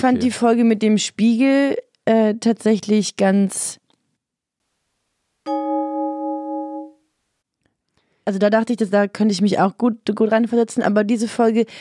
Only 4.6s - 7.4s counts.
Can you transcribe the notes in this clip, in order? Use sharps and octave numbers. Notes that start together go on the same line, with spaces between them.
D#4 C#5 G#5